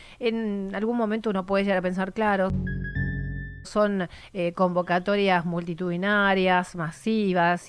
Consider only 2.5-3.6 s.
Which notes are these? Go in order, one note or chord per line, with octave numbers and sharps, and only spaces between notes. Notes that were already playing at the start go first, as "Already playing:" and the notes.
Already playing: G#1 F#2 C#3 F#3
G#6
G#6
G#1 F#2 C#3 F#3 A6